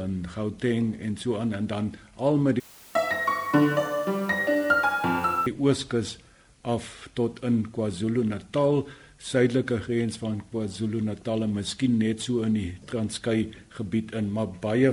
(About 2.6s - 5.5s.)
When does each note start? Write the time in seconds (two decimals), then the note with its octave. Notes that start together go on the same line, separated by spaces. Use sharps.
2.95 E5
3.11 A#6
3.27 C#6
3.53 D3
3.77 D5
4.07 G3
4.29 A#6
4.47 D4
4.70 F6
4.83 G#5
5.04 F2
5.24 E6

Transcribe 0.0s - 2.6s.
en Gauteng en so aan en dan al met